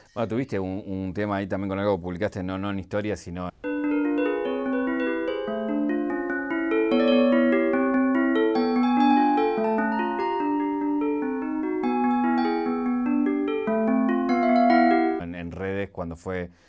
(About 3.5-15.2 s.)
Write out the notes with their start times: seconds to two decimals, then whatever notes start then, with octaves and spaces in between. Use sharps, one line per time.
3.64 D4 B4
3.84 D4
3.91 A#4
4.05 F4
4.18 B4
4.26 G#4
4.45 C4 C#5
4.66 C4
4.73 B4
4.87 E4
5.00 B4
5.07 G4
5.28 G#4 C5
5.48 A3
5.69 D4
5.89 F4
6.10 C#4
6.30 C#4
6.51 E4
6.71 A4
6.91 B3 C#5
7.00 D5
7.08 B3 C#5
7.32 E4
7.52 G4
7.73 C4
7.94 C4
8.15 E4
8.36 A4
8.55 B3 G5
8.76 B3
8.83 G#5
8.97 D4 G#5
9.10 G5
9.17 F4
9.37 A4 G5
9.58 A3
9.64 A5
9.78 C#4
9.92 A#5
9.99 F4
10.19 G4 A#5
10.40 D4
10.60 G4
10.81 D4
11.01 A4
11.22 C4
11.42 D#4
11.63 F#4
11.83 B3 G#5
12.04 B3
12.11 G#5
12.24 E4
12.38 G5
12.45 G#4
12.66 B3
12.86 B3
13.06 D4
13.26 G4
13.48 A4
13.67 A3
13.88 C4
14.09 F4
14.29 B3 F5
14.43 E5
14.49 B3
14.56 F5
14.70 E4 F#5
14.91 G4